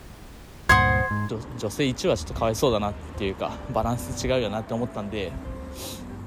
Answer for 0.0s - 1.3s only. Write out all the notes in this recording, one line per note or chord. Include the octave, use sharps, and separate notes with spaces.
C#2 G2 A#2 C5 F#5 C6 D#6 G#6
G#2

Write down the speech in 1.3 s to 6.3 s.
女性1はちょっとかわいそうだなっていうかバランス違うよなって思ったんで